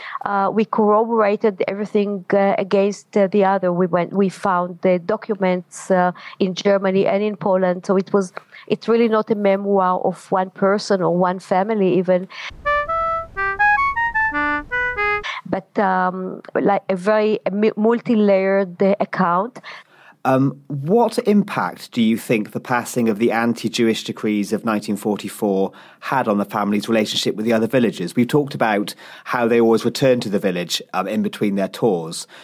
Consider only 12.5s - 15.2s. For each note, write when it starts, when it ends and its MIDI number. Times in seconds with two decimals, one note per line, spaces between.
12.66 12.81 74
12.89 13.19 76
13.37 13.52 67
13.60 13.76 80
13.77 13.90 85
13.96 14.08 82
14.15 14.28 81
14.33 14.57 62
14.72 14.91 71
14.97 15.17 68